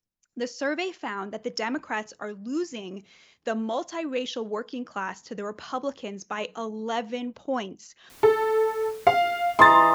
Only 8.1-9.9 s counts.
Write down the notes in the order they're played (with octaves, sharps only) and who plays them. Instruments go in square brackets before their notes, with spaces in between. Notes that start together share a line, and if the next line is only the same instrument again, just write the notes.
[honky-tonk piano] A4
F5
[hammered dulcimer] E3 D#5 A#5 [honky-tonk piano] C6 A6